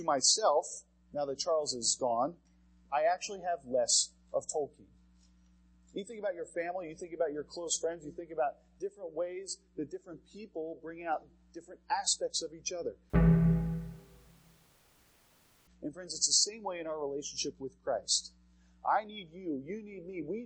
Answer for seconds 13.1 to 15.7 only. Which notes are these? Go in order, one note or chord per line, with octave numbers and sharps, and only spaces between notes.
A1 C3 E3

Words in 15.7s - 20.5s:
And friends, it's the same way in our relationship with Christ. I need you, you need me, we